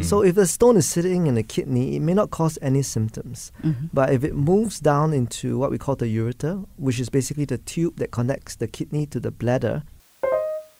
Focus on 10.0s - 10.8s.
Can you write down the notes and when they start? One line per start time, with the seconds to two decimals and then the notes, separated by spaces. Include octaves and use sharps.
10.23 C5
10.32 D#5